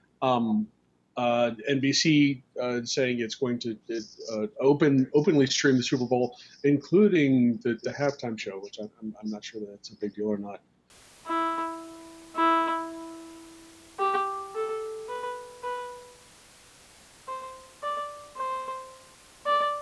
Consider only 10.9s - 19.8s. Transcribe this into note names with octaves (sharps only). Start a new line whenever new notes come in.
E4
E4
G4
A4
B4
B4
C5
D5
C5
D5